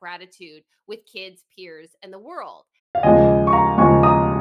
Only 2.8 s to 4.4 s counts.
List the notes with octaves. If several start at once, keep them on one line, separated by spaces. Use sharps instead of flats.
F5
D#2 C#3 F3 G#3 D#5 G#5
C#6
F5 A#5
D#2 C#3 F3 G#3 G#5 C#6
A#5 D#6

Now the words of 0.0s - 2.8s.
gratitude with kids, peers, and the world.